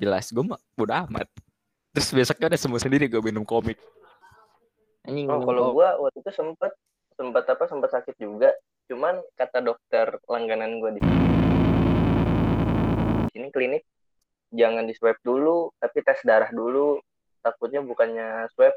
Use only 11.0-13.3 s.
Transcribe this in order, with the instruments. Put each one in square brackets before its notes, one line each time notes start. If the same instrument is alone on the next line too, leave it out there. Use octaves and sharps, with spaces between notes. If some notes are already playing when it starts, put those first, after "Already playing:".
[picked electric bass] A1 F2